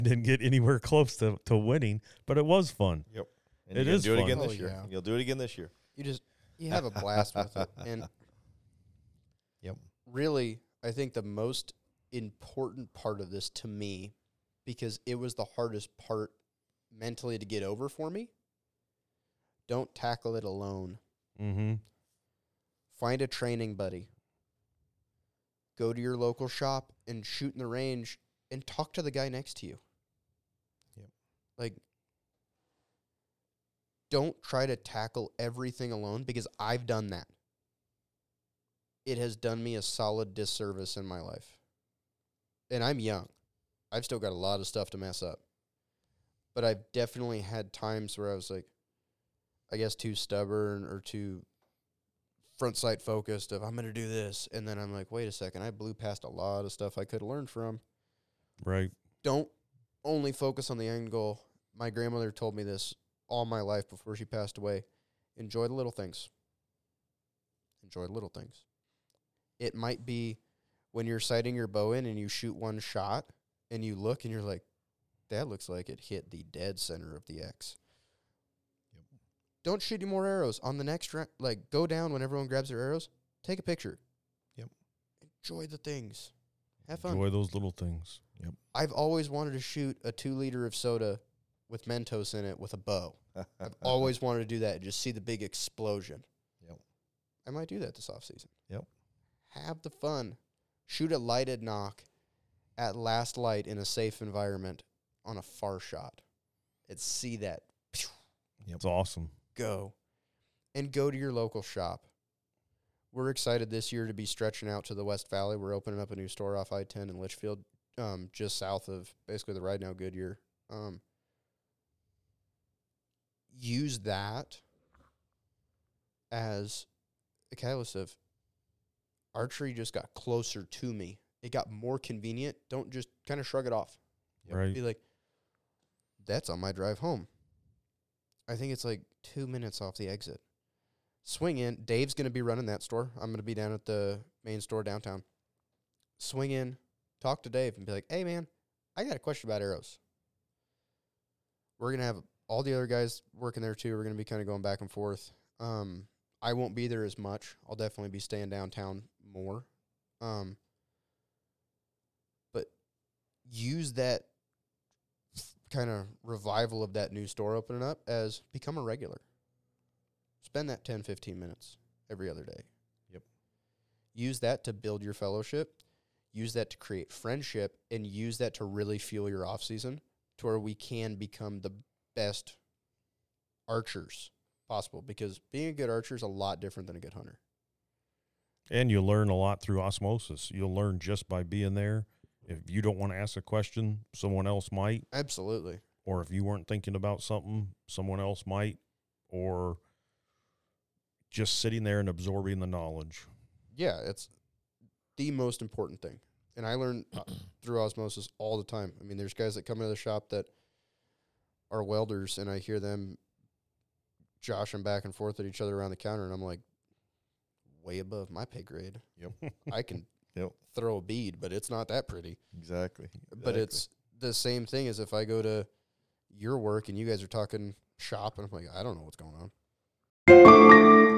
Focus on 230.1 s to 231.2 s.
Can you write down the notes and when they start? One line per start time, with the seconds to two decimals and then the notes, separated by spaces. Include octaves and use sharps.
230.28 F4 C5 F#5 C7
230.45 A3 D4 E4 C#6 D6
230.69 D6 A#6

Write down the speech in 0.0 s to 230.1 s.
didn't get anywhere close to, to winning, but it was fun. Yep. And It you're gonna is do it fun. again Oh, this year. yeah. You'll do it again this year. You just you have a blast with it. And Yep. really, I think the most important part of this to me, because it was the hardest part mentally to get over for me. Don't tackle it alone. Mm-hmm. Find a training buddy. Go to your local shop and shoot in the range and talk to the guy next to you. Yep. Like, don't try to tackle everything alone because I've done that. It has done me a solid disservice in my life. And I'm young. I've still got a lot of stuff to mess up. But I've definitely had times where I was like, I guess too stubborn or too front sight focused of I'm going to do this. And then I'm like, wait a second, I blew past a lot of stuff I could have learned from. Right. Don't only focus on the end goal. My grandmother told me this all my life before she passed away. Enjoy the little things. Enjoy the little things. It might be when you're sighting your bow in and you shoot one shot and you look and you're like, that looks like it hit the dead center of the X. Yep. Don't shoot any more arrows. On the next round, like go down when everyone grabs their arrows, take a picture. Yep. Enjoy the things. Have fun. Enjoy those little things. Yep. I've always wanted to shoot a two liter of soda with Mentos in it with a bow. I've always wanted to do that and just see the big explosion. Yep. I might do that this off season. Yep. Have the fun. Shoot a lighted nock at last light in a safe environment on a far shot. And see that Yep. It's awesome. Go. And go to your local shop. We're excited this year to be stretching out to the West Valley. We're opening up a new store off I 10 in Litchfield, um, just south of basically the Ride Now Goodyear. Um, use that as a catalyst of archery just got closer to me. It got more convenient. Don't just kind of shrug it off. Right. Be like, that's on my drive home. I think it's like two minutes off the exit. Swing in. Dave's going to be running that store. I'm going to be down at the main store downtown. Swing in, talk to Dave, and be like, hey, man, I got a question about arrows. We're going to have all the other guys working there too. We're going to be kind of going back and forth. Um, I won't be there as much. I'll definitely be staying downtown more. Um, but use that kind of revival of that new store opening up as become a regular. Spend that 10, 15 minutes every other day. Yep. Use that to build your fellowship. Use that to create friendship and use that to really fuel your off season to where we can become the best archers possible because being a good archer is a lot different than a good hunter. And you learn a lot through osmosis. You'll learn just by being there. If you don't want to ask a question, someone else might. Absolutely. Or if you weren't thinking about something, someone else might. Or just sitting there and absorbing the knowledge. Yeah, it's the most important thing. And I learn uh, through osmosis all the time. I mean, there's guys that come into the shop that are welders, and I hear them joshing back and forth at each other around the counter, and I'm like, way above my pay grade. Yep. I can Yep. throw a bead, but it's not that pretty. Exactly. But it's the same thing as if I go to your work and you guys are talking shop, and I'm like, I don't know what's going on.